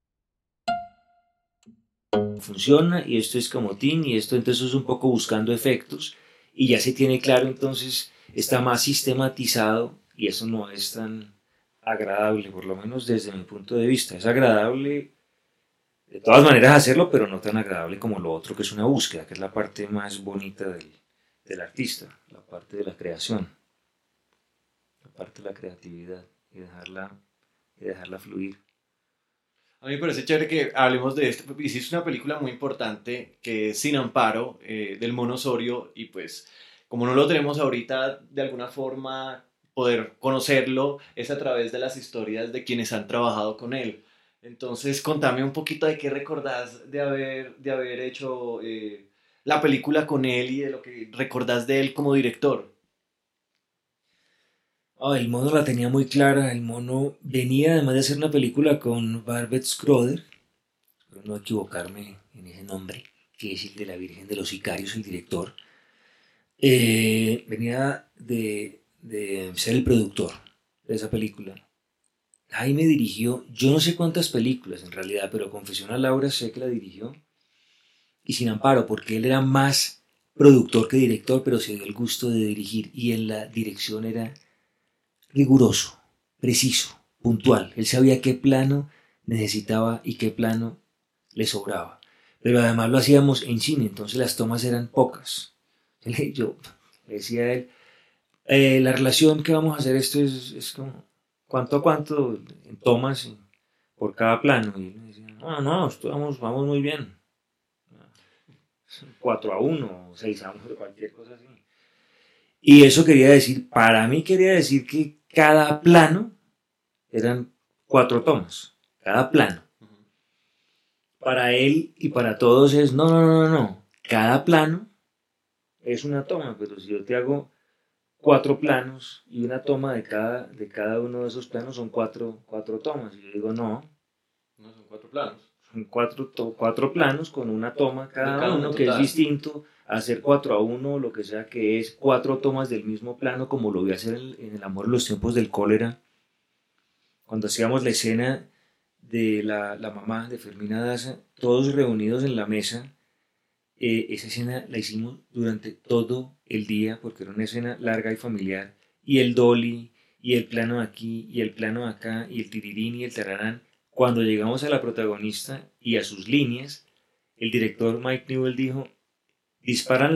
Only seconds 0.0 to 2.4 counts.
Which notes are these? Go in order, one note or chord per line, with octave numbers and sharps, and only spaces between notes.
F5
G#2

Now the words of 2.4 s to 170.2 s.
funciona y esto es como tin y esto entonces es un poco buscando efectos y ya se tiene claro entonces está más sistematizado y eso no es tan agradable, por lo menos desde mi punto de vista. Es agradable de todas maneras hacerlo, pero no tan agradable como lo otro que es una búsqueda, que es la parte más bonita del, del artista, la parte de la creación, la parte de la creatividad y dejarla, y dejarla fluir. A mí me parece chévere que hablemos de esto. Hiciste una película muy importante que es Sin Amparo, eh, del Mono Osorio, y pues como no lo tenemos ahorita, de alguna forma poder conocerlo es a través de las historias de quienes han trabajado con él. Entonces, contame un poquito de qué recordás de haber, de haber hecho eh, la película con él y de lo que recordás de él como director. Ah, el mono la tenía muy clara. El mono venía además de hacer una película con Barbet Schroeder, espero no equivocarme en ese nombre, que es el de la Virgen de los Sicarios, el director. Eh, venía de, de ser el productor de esa película. Jaime dirigió, yo no sé cuántas películas en realidad, pero Confesión a Laura sé que la dirigió. Y sin amparo, porque él era más productor que director, pero se dio el gusto de dirigir. Y en la dirección era riguroso, preciso, puntual. Él sabía qué plano necesitaba y qué plano le sobraba. Pero además lo hacíamos en cine, entonces las tomas eran pocas. Yo le decía a él, eh, la relación que vamos a hacer esto es, es como, ¿cuánto a cuánto en tomas por cada plano? Y él decía, no, no, vamos, vamos muy bien. 4 a 1, 6 a 1, cualquier cosa así. Y eso quería decir, para mí quería decir que cada plano eran cuatro tomas, cada plano. Para él y para todos es, no, no, no, no, no, cada plano es una toma, pero si yo te hago cuatro planos y una toma de cada, de cada uno de esos planos son cuatro, cuatro tomas. Y yo digo, no, No, son cuatro planos. en cuatro, to- cuatro planos con una toma cada, cada uno uno, que es distinto, hacer cuatro a uno, lo que sea que es cuatro tomas del mismo plano, como lo voy hacer en, El amor en los tiempos del cólera, cuando hacíamos la escena de la, la mamá de Fermina Daza, todos reunidos en la mesa, eh, esa escena la hicimos durante todo el día, porque era una escena larga y familiar, y el dolly, y el plano aquí, y el plano acá, y el tirirín y el tararán. Cuando llegamos a la protagonista y a sus líneas, el director Mike Newell dijo, disparan